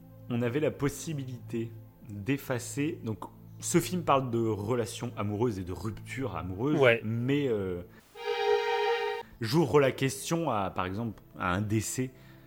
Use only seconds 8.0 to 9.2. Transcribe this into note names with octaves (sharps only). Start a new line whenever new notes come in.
G#4 A#4 G5 A#5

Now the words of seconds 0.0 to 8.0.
on avait la possibilité d'effacer. Donc, ce film parle de relations amoureuses et de ruptures amoureuses, Ouais. mais euh,